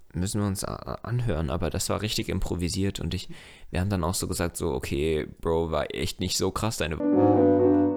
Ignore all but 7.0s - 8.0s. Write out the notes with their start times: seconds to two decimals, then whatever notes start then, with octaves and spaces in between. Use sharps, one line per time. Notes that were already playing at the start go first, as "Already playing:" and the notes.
Already playing: B3 D4
7.12 G#2 F#3
7.35 G2 B3
7.59 G2 F#4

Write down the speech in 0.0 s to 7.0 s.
Müssen wir uns anhören, aber das war richtig improvisiert und ich, wir haben dann auch so gesagt, so, okay, Bro, war echt nicht so krass deine